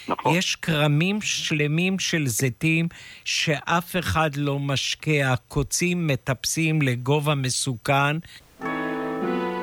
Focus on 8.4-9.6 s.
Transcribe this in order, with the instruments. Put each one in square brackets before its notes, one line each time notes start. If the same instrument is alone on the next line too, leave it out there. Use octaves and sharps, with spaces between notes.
[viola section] E3 D#4 [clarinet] C4 [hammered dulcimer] A4 C#5
[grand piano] F#3 F4 [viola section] B3 B4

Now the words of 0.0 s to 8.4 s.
נכון. יש כרמים שלמים של זיתים שאף אחד לא משקה, הקוצים מטפסים לגובה מסוכן,